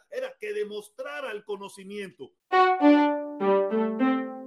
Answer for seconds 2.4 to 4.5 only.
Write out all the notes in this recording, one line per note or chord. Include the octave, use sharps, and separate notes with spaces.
F#4
D4
G3
A3
C4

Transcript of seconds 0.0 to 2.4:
era que demostrara el conocimiento.